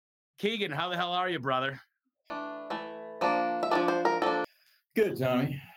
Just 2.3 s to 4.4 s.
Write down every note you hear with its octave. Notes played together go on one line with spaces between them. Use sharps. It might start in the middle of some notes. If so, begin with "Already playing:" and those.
Already playing: E3 A3 D4
E3 A3
F3 A#3 D4
E5
F3 A#3 D4 D5
C5
A#4
F3 A#3 D4 A4